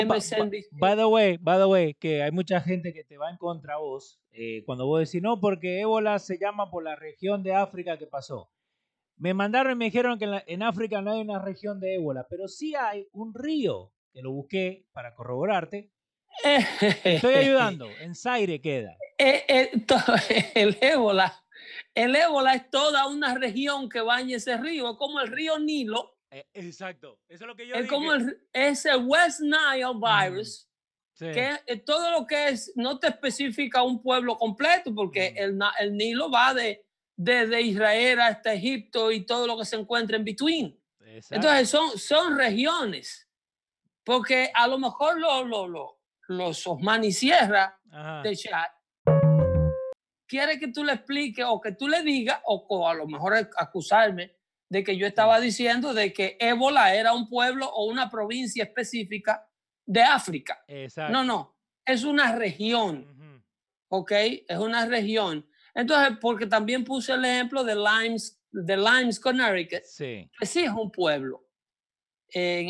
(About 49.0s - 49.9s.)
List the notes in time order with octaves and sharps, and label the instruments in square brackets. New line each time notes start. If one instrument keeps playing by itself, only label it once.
[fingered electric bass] D#3 [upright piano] C#5
[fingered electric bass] D#3
[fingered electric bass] F1 [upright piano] C5
[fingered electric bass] D#2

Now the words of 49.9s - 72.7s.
quiere que tú le expliques o que tú le digas, o, a lo mejor acusarme de que yo estaba diciendo de que ébola era un pueblo o una provincia específica de África. No, no, es una región. ¿Ok? Es una región. Entonces, porque también puse el ejemplo de Limes, de Limes, Connecticut, sí. que sí es un pueblo. En